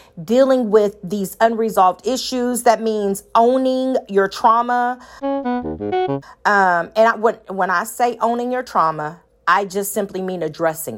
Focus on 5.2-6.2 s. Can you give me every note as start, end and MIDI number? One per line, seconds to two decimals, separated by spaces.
5.23 5.39 61
5.45 5.58 59
5.64 5.74 39
5.80 5.91 44
5.92 6.07 66
6.08 6.16 49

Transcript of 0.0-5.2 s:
dealing with these unresolved issues, that means owning your trauma.